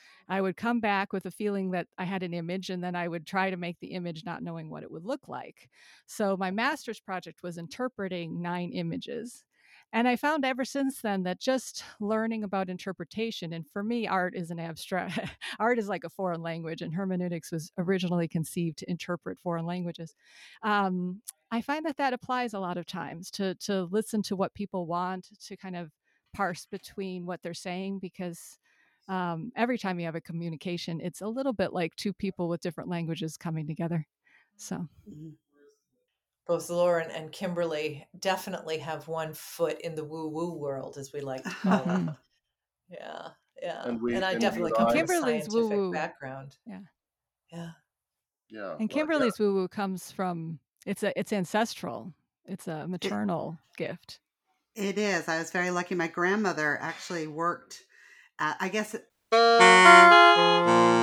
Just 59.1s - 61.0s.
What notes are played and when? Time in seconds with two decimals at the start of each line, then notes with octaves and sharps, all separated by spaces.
59.32 A#3
59.58 F#3
59.84 F4
60.11 G#4
60.37 F3
60.64 A#2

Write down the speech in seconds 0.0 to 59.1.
I would come back with a feeling that I had an image, and then I would try to make the image not knowing what it would look like. So, my master's project was interpreting nine images. And I found ever since then that just learning about interpretation, and for me, art is an abstract, art is like a foreign language, and hermeneutics was originally conceived to interpret foreign languages. Um, I find that that applies a lot of times to to listen to what people want, to kind of parse between what they're saying because um, every time you have a communication, it's a little bit like two people with different languages coming together. So. Mm-hmm. Both Lauren and Kimberly definitely have one foot in the woo woo world, as we like to call it. Yeah, yeah. And, we, and I and definitely come from Kimberly's woo woo background. Yeah, yeah, yeah. And Kimberly's woo woo comes from it's a it's ancestral. It's a maternal it, gift. It is. I was very lucky. My grandmother actually worked, at, I guess